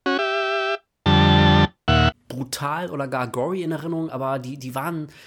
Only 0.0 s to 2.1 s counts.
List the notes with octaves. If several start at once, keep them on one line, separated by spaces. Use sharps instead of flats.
C#4 F#4
G4 E5
F2 D3 G3 A5
D#2 A#2 E5 F#5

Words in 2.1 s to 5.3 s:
brutal oder gar gory in Erinnerung, aber die, die waren,